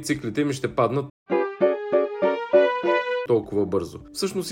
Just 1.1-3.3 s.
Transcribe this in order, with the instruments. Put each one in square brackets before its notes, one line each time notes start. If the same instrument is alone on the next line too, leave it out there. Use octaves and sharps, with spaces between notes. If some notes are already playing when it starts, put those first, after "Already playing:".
[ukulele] C#4 F4 G#4 B4 [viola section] G4
[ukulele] C#4 F#4 A4 D5 [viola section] G#4
[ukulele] C#4 F#4 A4 D5
[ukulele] C#4 F#4 A4 D5 [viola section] A#4
[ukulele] C#4 F#4 A4 D5 [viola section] B4
[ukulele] F4 A4 D5 [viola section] B4